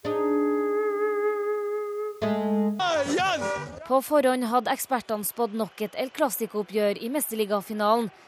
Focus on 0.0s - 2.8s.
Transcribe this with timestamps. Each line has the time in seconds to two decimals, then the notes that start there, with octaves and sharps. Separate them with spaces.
0.05 D4 D#4 G#4
2.22 G#3 A3